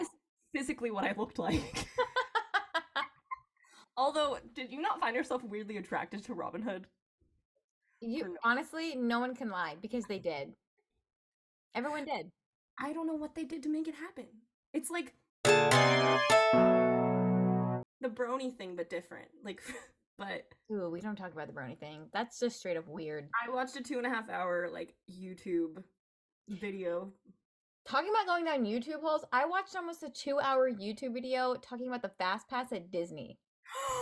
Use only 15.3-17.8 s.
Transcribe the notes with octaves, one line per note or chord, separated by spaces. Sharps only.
A#2 D3 G#4 A5
C3 B3 D#4 D5 G#5 C6
A4 E5
B2 F#3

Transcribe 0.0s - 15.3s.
is physically what I looked like. Although, did you not find yourself weirdly attracted to Robin Hood? You no- honestly, no one can lie because they did. Everyone did. I don't know what they did to make it happen. It's like